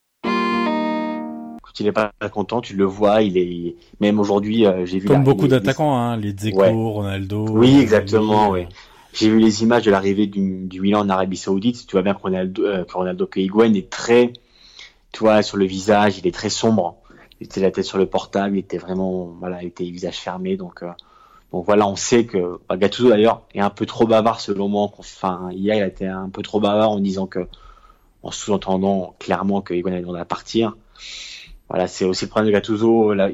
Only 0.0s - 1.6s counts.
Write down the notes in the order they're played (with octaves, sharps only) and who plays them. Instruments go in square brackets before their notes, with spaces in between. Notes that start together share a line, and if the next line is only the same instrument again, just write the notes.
[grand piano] G3 A#3 [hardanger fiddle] F4
[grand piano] G3 A#3
[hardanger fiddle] D#4